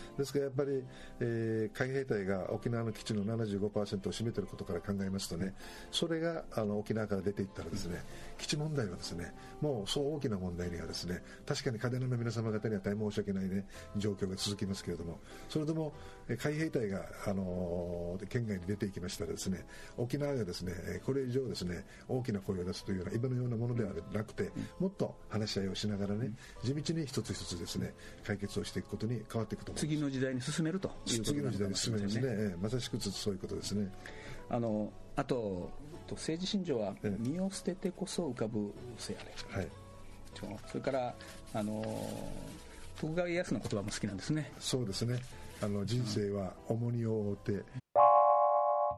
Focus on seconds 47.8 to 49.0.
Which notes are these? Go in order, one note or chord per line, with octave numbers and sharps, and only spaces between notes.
D5 F5 F#5 G#5 C6 C#6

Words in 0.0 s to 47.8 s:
ですからやっぱり、えー、海兵隊が沖縄の基地の75%を占めていることから考えますとね それがあの沖縄から出ていったらですね、うん、基地問題はですねもうそう大きな問題にはですね確かに嘉手納の皆様方には大変申し訳ないね状況が続きますけれどもそれでも海兵隊があの県外に出ていきましたらですね沖縄がですねこれ以上ですね大きな声を出すというような今のようなものではなくてもっと話し合いをしながらね地道に一つ一つですね解決をしていくことに変わっていくと思います。次の時代に進めるという次の時代に進めますね、まさしくそういうことですね。あのあと政治信条は身を捨ててこそ浮かぶせやれ、はい、それからあの徳川家康の言葉も好きなんですね。そうですねあの人生は重荷を負って